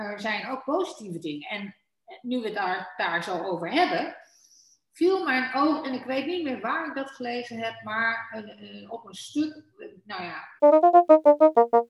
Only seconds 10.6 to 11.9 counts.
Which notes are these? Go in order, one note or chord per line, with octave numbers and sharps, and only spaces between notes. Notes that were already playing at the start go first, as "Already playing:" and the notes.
D4
D#4
F4
F4
D#4
D4
D#4
A#3
A#3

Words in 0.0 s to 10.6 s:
er zijn ook positieve dingen. En nu we het daar, daar zo over hebben, viel mijn oog, en ik weet niet meer waar ik dat gelezen heb, maar op een stuk, nou ja,